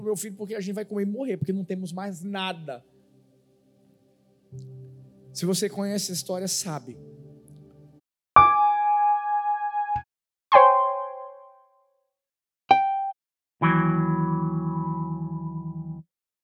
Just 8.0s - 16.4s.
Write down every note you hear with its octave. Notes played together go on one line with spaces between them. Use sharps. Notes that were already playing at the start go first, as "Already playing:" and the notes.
G#5 D6
C5 C#5 G5 G#5 C6
G5
D#2 E3 F#3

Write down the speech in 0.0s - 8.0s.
meu filho, porque a gente vai comer e morrer, porque não temos mais nada. Se você conhece a história, sabe